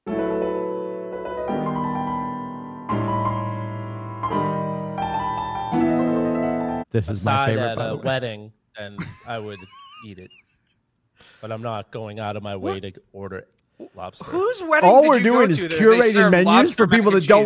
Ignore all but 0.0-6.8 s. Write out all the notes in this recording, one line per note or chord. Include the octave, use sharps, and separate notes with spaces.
F#3 A3 E4 A4
B4
A4
B4
B4
B4
D#5
D#3 G3 B3 G5
C6
B5
A5
G5
B5
A2 G3 D#4 C6
B5
C6
C6
D#3 G3 D#4 B5
G5
A5
A5
B5
A5
G5
E3 B3 E4 F#5
E5
D#5
C5
A4
C5
D#5
E5
F#5
A5
G5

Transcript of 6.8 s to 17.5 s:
This a is my side favorite, at a wedding, and I would eat it. But I'm not going out of my way to order lobster. Whose wedding All did we're you go doing is to that they curating menus for people and that don't